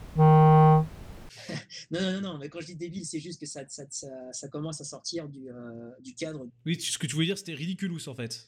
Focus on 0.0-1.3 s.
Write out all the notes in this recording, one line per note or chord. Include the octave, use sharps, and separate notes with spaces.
D#3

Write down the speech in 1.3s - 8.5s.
non, non, non, mais quand je dis débile, c'est juste que ça, ça, ça, commence à sortir du, euh, du, cadre. Oui, ce que tu voulais dire, c'était ridiculous en fait.